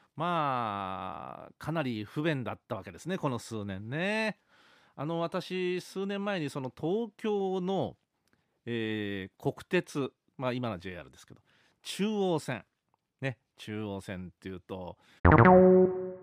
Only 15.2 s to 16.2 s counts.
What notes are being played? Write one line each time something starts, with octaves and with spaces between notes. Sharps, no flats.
F2
D#3
A#2
F#3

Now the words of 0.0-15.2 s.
まあかなり不便だったわけですねこの数年ね。あの私数年前にその東京の、えー、国鉄まあ今の JR ですけど。中央線。ね。中央線っていうと